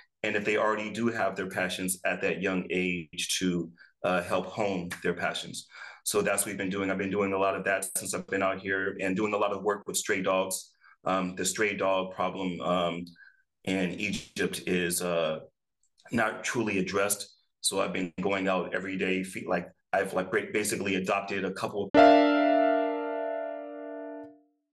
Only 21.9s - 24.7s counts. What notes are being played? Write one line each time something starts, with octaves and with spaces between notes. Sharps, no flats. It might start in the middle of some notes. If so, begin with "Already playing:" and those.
D4 A#4 E5 F5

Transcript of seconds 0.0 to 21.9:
And if they already do have their passions at that young age, to uh, help hone their passions. So that's what we've been doing. I've been doing a lot of that since I've been out here and doing a lot of work with stray dogs. Um, the stray dog problem um, in Egypt is uh, not truly addressed. So I've been going out every day, like I've like basically adopted a couple of